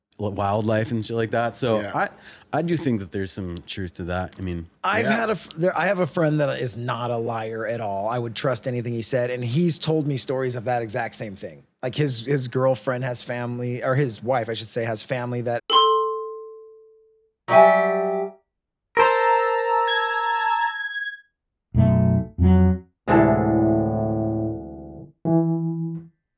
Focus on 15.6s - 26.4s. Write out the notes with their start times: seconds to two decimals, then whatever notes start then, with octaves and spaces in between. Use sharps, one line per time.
15.70 A4 C6
17.48 F#3 G3 G4 C5 E5 G#5
18.97 A#4 C5 A5 A#5 E6
19.88 G#6
21.74 B1 F#2 A3
22.38 F2 F#3
23.08 D2 A2 C3 E3 G#3 D4 A4
25.25 E3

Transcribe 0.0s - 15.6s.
wildlife and shit like that so Yeah. i i do think that there's some truth to that i mean I've Yeah. had a f- there, I have a friend that is not a liar at all. I would trust anything he said, and he's told me stories of that exact same thing. Like his his girlfriend has family, or his wife, I should say, has family that